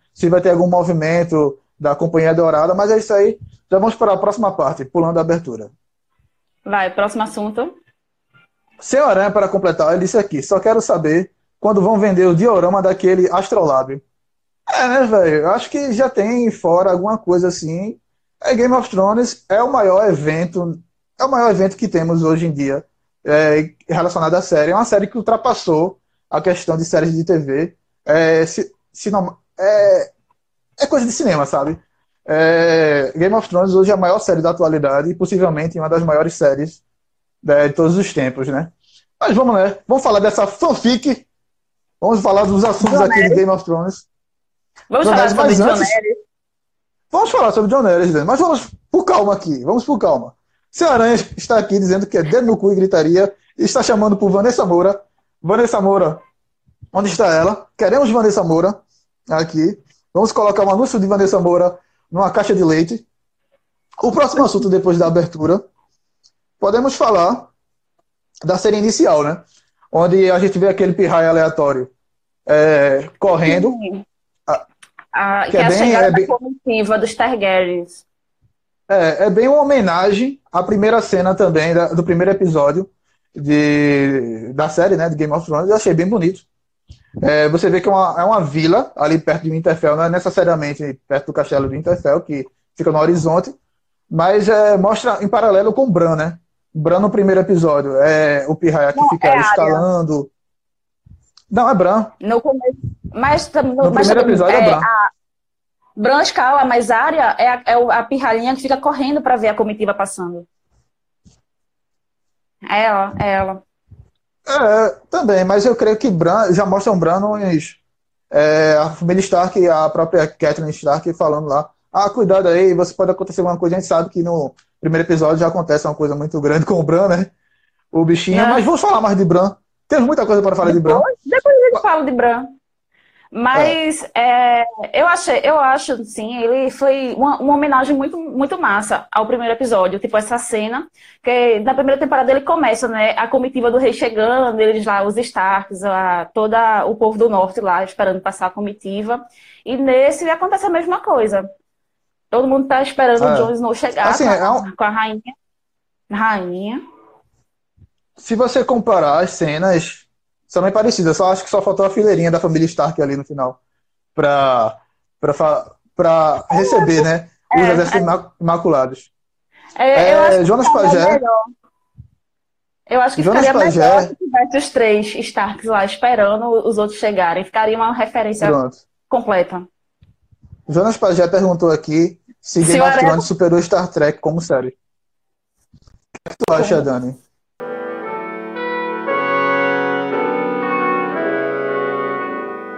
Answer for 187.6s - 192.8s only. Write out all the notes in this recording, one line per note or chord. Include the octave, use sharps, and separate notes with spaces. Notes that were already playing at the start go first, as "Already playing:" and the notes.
Already playing: A2 E3 G3 B3
A2 F#3 A3 A4
B4
C#3 F#3 B3 C#5
F#2 D3 G3 B3 A4
F#4
C#3 G3 B3 E4
F#4
A2 G3 B3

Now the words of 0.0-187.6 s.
Se vai ter algum movimento da Companhia Dourada, mas é isso aí. Já vamos para a próxima parte, pulando a abertura. Vai, próximo assunto. Seu Aranha, para completar, ele disse aqui: só quero saber quando vão vender o diorama daquele astrolábio. É, né, velho? Acho que já tem fora alguma coisa assim. É, Game of Thrones é o maior evento, é o maior evento que temos hoje em dia é, relacionado à série. É uma série que ultrapassou a questão de séries de TV. É, se, se não, é, é coisa de cinema, sabe? É, Game of Thrones hoje é a maior série da atualidade e possivelmente uma das maiores séries né, de todos os tempos, né? Mas vamos lá, né? vamos falar dessa fanfic. Vamos falar dos assuntos John aqui de Game of Thrones. Vamos John falar sobre John antes, Vamos falar sobre John Harris, mas vamos por calma aqui, vamos por calma. Seu Aranha está aqui dizendo que é dedo no cu e gritaria e está chamando por Vanessa Moura. Vanessa Moura, onde está ela? Queremos Vanessa Moura aqui. Vamos colocar um anúncio de Vanessa Moura numa caixa de leite. O próximo assunto, depois da abertura, podemos falar da série inicial, né? Onde a gente vê aquele pirraia aleatório é, correndo. A, que, que é, é bem, a chegada é bem, comitiva dos Targaryens. É, é bem uma homenagem à primeira cena também, da, do primeiro episódio de, da série, né, de Game of Thrones. Eu achei bem bonito. É, você vê que é uma, é uma vila ali perto de Winterfell, não é necessariamente perto do castelo de Winterfell, que fica no horizonte, mas é, mostra em paralelo com o Bran, né? Bran no primeiro episódio, é o Pirraia que não, fica é escalando. Não, é Bran. No começo. Mas, no, no mas, primeiro episódio é, é Bran. A... Bran escala, mas Arya é a, é a pirralhinha que fica correndo para ver a comitiva passando. É ela, é ela. É, também, mas eu creio que Bran, já mostram Bran nos, é, a família Stark e a própria Catelyn Stark falando lá, ah, cuidado aí, você pode acontecer alguma coisa, a gente sabe que no primeiro episódio já acontece uma coisa muito grande com o Bran, né? O bichinho, é. mas vamos falar mais de Bran. Temos muita coisa para falar depois, de Bran. Depois a gente fala de Bran. Mas é. É, eu, achei, eu acho, sim, ele foi uma, uma, homenagem muito, muito massa ao primeiro episódio. Tipo, essa cena, que na primeira temporada ele começa, né? A comitiva do rei chegando, eles lá, os Starks, a, toda o povo do norte lá, esperando passar a comitiva. E nesse acontece a mesma coisa. Todo mundo tá esperando é. o Jon Snow chegar assim, com, a, é com a rainha. Rainha. Se você comparar as cenas são bem parecidas. Só acho que só faltou a fileirinha da família Stark ali no final. Pra, pra, pra receber, né? Os é, exércitos é. imaculados. É, é, Jonas Pajé. Eu acho que Jonas ficaria Pajé, melhor se tivesse os três Starks lá esperando os outros chegarem. Ficaria uma referência Pronto. completa. Jonas Pajé perguntou aqui se Game of Thrones superou Star Trek como série. O que tu acha, Dani?